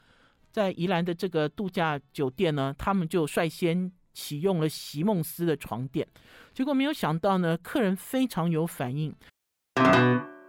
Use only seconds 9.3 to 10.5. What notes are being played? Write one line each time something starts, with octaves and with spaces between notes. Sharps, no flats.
C3
F#2
B2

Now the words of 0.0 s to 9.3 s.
在宜兰的这个度假酒店呢，他们就率先。启用了席梦思的床垫，结果没有想到呢，客人非常有反应，